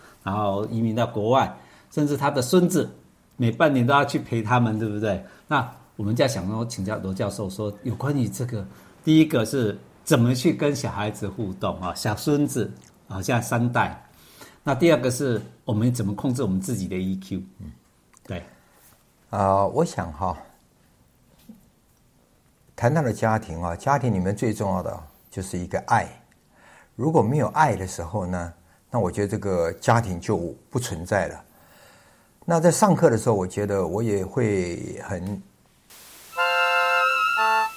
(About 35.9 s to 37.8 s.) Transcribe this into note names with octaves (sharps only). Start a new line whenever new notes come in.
C5 F5 A5 E6 F6
A3 A5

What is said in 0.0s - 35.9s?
然后移民到国外，甚至他的孙子每半年都要去陪他们，对不对？那我们就想说，请教罗教授说，有关于这个，第一个是怎么去跟小孩子互动啊，小孙子啊，现在三代。那第二个是我们怎么控制我们自己的 EQ？嗯，对，啊、呃，我想哈，谈到了家庭啊，家庭里面最重要的就是一个爱。如果没有爱的时候呢，那我觉得这个家庭就不存在了。那在上课的时候，我觉得我也会很